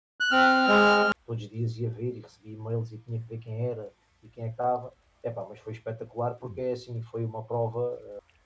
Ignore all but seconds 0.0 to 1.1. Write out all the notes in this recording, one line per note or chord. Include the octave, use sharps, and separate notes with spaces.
F#6
C4 F6
G#3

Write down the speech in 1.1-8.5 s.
todos os dias ia ver e recebi e-mails e tinha que ver quem era e quem é que estava Epá, mas foi espetacular porque é assim, foi uma prova